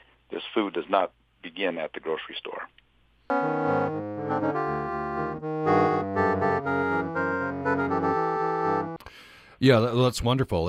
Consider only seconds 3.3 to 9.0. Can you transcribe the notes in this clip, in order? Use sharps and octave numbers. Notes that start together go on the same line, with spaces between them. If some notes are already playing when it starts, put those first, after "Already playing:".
Already playing: B3 C#4
D#3
G#2
G#2
D3
C4 D4
D3 C#4 D#4
F4 G4
D2
D2
D#3
D#3
G2 F#4 G#4
G2
F#2 G4 A4
C#3 G4 A4
F#2 G#4 A#4
E3
F#2 A#4 C5
C#3
F#2 A4 B4
G#4 A#4
E3 G4 A4
G4 A4
E3
E3
G2